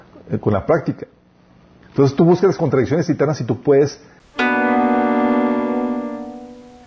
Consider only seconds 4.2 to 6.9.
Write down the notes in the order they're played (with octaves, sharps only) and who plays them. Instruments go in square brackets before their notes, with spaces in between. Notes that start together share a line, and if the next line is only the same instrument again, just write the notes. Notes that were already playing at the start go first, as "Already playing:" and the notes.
[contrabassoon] B2 [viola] A#3 D4 [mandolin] B3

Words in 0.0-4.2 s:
eh, con la práctica. Entonces tú buscas las contradicciones internas y tú puedes